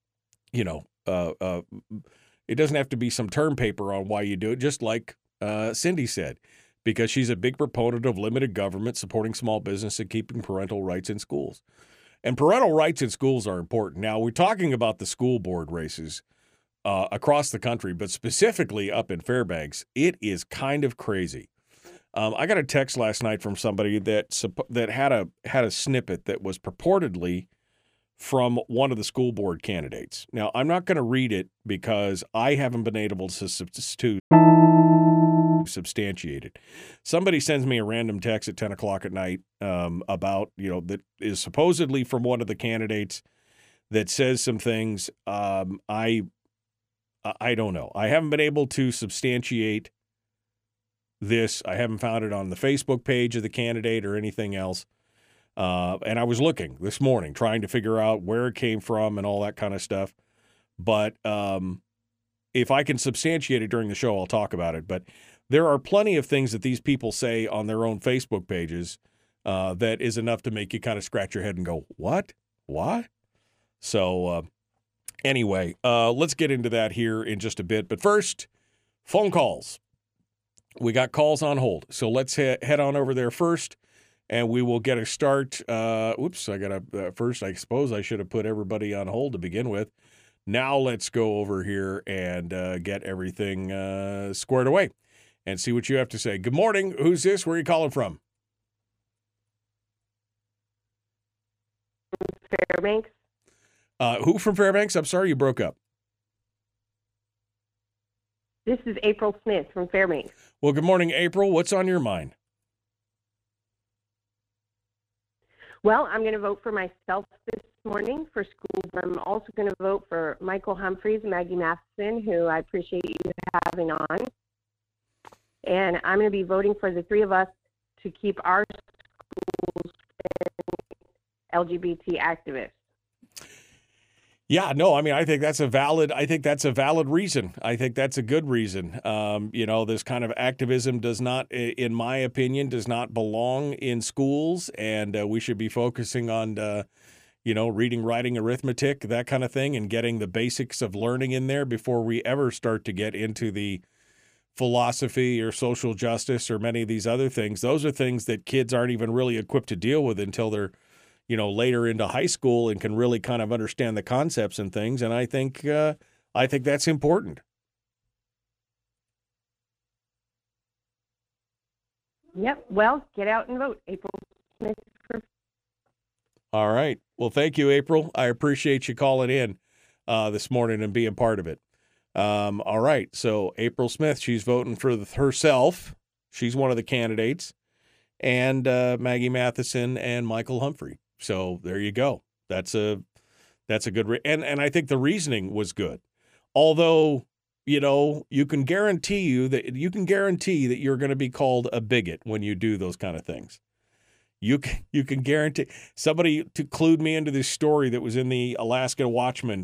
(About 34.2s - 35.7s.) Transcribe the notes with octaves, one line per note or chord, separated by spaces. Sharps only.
E3 D#4 E4 E5 A5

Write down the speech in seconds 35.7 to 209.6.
substantiate it. Somebody sends me a random text at 10 o'clock at night um, about, you know, that is supposedly from one of the candidates that says some things. Um, I, I don't know. I haven't been able to substantiate this. I haven't found it on the Facebook page of the candidate or anything else. Uh, and I was looking this morning, trying to figure out where it came from and all that kind of stuff. But um, if I can substantiate it during the show, I'll talk about it. But there are plenty of things that these people say on their own Facebook pages uh, that is enough to make you kind of scratch your head and go, "What? Why?" So, uh, anyway, uh, let's get into that here in just a bit. But first, phone calls. We got calls on hold, so let's he- head on over there first and we will get a start. Uh, oops, I got to uh, first. I suppose I should have put everybody on hold to begin with. Now let's go over here and uh, get everything uh, squared away and see what you have to say. Good morning. Who's this? Where are you calling from? Fairbanks. Uh, who from Fairbanks? I'm sorry you broke up. This is April Smith from Fairbanks. Well, good morning, April. What's on your mind? Well, I'm going to vote for myself this morning for school. but I'm also going to vote for Michael Humphreys, Maggie Matheson, who I appreciate you having on. And I'm going to be voting for the three of us to keep our schools LGBT activists. Yeah, no, I mean, I think that's a valid. I think that's a valid reason. I think that's a good reason. Um, you know, this kind of activism does not, in my opinion, does not belong in schools, and uh, we should be focusing on, uh, you know, reading, writing, arithmetic, that kind of thing, and getting the basics of learning in there before we ever start to get into the philosophy or social justice or many of these other things. Those are things that kids aren't even really equipped to deal with until they're you know later into high school and can really kind of understand the concepts and things and i think uh, i think that's important. Yep well get out and vote april. Smith all right. Well thank you april. I appreciate you calling in uh, this morning and being part of it. Um, all right so april smith she's voting for the, herself. She's one of the candidates. And uh, maggie matheson and michael humphrey so there you go. That's a that's a good re- and and I think the reasoning was good. Although you know you can guarantee you that you can guarantee that you're going to be called a bigot when you do those kind of things. You can, you can guarantee somebody to clued me into this story that was in the Alaska Watchman